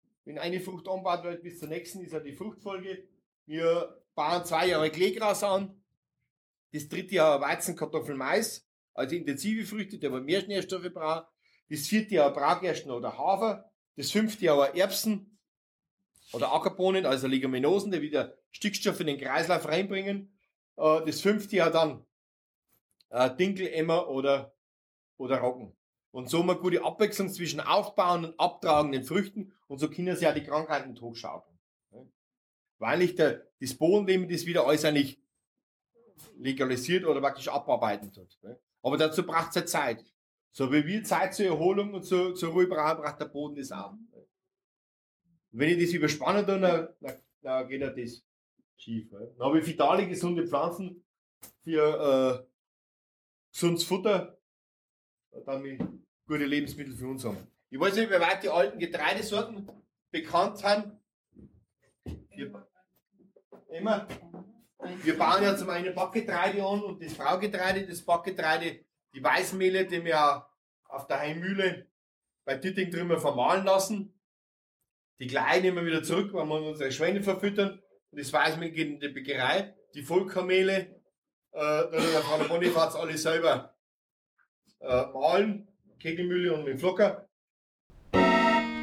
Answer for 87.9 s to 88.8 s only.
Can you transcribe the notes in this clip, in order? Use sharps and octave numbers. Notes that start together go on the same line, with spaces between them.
F#2 A3 A#3 C4 D#4 F#4 E5 A#5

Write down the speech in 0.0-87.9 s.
wenn eine Frucht anbaut wird bis zur nächsten, ist ja die Fruchtfolge. Wir bauen zwei Jahre Kleegras an, das dritte Jahr Weizen, Kartoffel, Mais, also intensive Früchte, die aber mehr Nährstoffe brauchen. Das vierte Jahr Braugersten oder Hafer. Das fünfte Jahr Erbsen oder Ackerbohnen, also Leguminosen, die wieder Stickstoff in den Kreislauf reinbringen. Äh, Das fünfte Jahr dann äh, Dinkel, Emmer oder, oder Roggen. Und so eine gute Abwechslung zwischen aufbauen und abtragenden Früchten und so können sie ja die Krankheiten hochschaukeln. Weil nicht der, das Bodenleben das wieder alles eigentlich legalisiert oder praktisch abarbeiten tut. Aber dazu braucht es ja Zeit. So wie wir Zeit zur Erholung und zur, zur Ruhe brauchen, braucht der Boden das auch. Und wenn ich das überspanne, dann, dann, dann geht ja das schief. Dann habe ich vitale, gesunde Pflanzen für äh, gesundes Futter, damit gute Lebensmittel für uns haben. Ich weiß nicht, wie weit die alten Getreidesorten bekannt sind. Wir, immer. Wir bauen ja zum einen Backgetreide an und das Braugetreide, das Backgetreide, die Weißmehle, die wir auf der Heimmühle bei Titting drüber vermahlen lassen. Die Kleinen wir wieder zurück, wenn wir unsere Schweine verfüttern. Und das Weißmehl geht in die Bäckerei. Die Vollkornmehle, äh, da der Bonifaz alle selber äh, mahlen, Kegelmühle und mit Flocker.